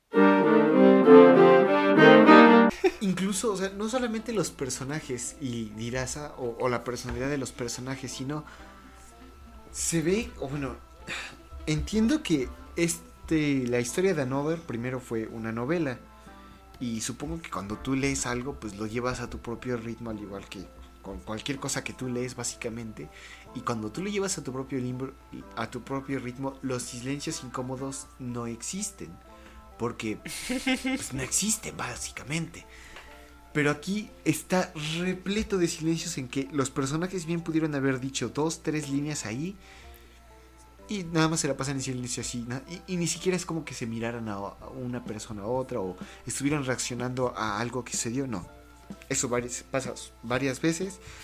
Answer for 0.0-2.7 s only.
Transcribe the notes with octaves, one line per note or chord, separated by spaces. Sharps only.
G3 D4 A#4
D#3 A3 D4
G3 C4
D3 F3 C4 A4
F3 C4 G4
G3 D4
D#3 A3 C4 D#4
G3 A#3 D4 D#4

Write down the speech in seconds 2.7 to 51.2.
incluso, o sea, no solamente los personajes y dirás ah, o, la personalidad de los personajes, sino se ve, o bueno, entiendo que este, la historia de Another primero fue una novela y supongo que cuando tú lees algo, pues lo llevas a tu propio ritmo, al igual que con cualquier cosa que tú lees básicamente, y cuando tú lo llevas a tu propio libro, a tu propio ritmo, los silencios incómodos no existen, porque pues no existen básicamente. Pero aquí está repleto de silencios en que los personajes bien pudieron haber dicho dos, tres líneas ahí. Y nada más se la pasan en silencio así. Y, ni siquiera es como que se miraran a, a una persona a otra o estuvieran reaccionando a algo que se dio. No. Eso varias, pasa varias veces.